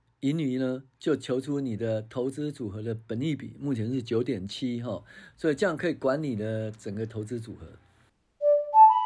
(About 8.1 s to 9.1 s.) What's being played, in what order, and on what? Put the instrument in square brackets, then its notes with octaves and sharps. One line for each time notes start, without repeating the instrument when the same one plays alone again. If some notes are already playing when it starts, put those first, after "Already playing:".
[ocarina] D5
A5
B5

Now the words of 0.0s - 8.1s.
盈余呢，就求出你的投资组合的本益比，目前是九点七哈，所以这样可以管理的整个投资组合，